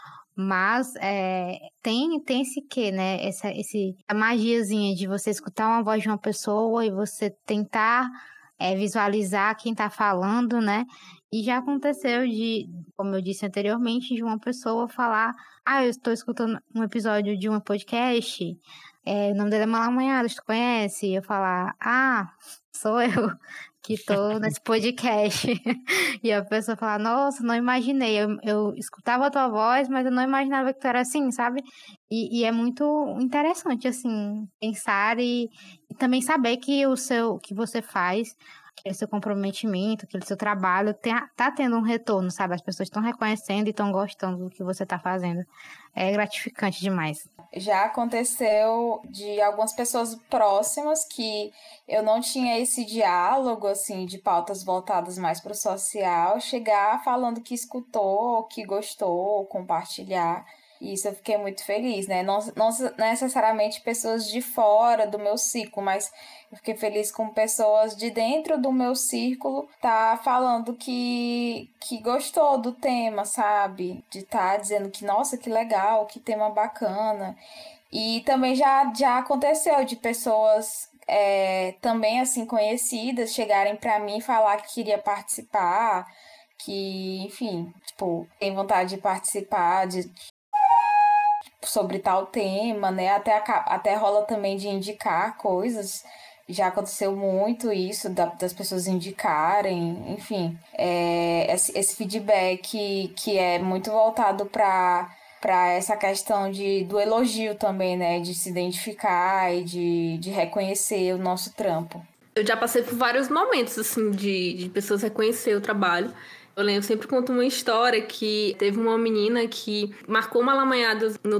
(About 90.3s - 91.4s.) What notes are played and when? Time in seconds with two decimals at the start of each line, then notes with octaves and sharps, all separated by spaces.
90.53 G#5
90.61 G5
90.69 A#5
90.76 G#5